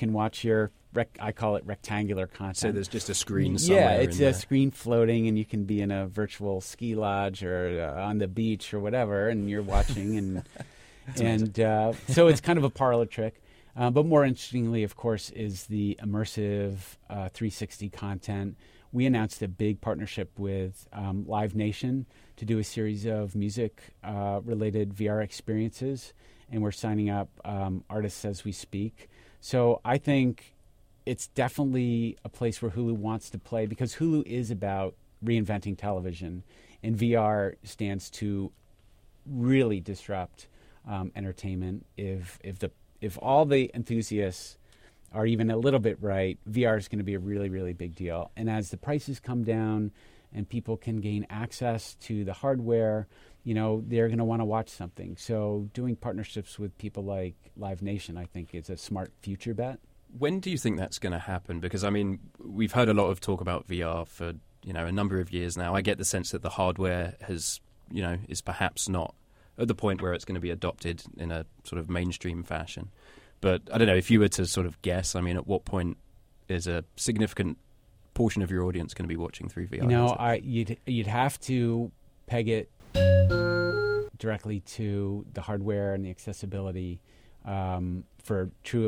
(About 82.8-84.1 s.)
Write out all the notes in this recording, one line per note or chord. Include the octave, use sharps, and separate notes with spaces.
F#2 C#5
A2 F3 F6
G#4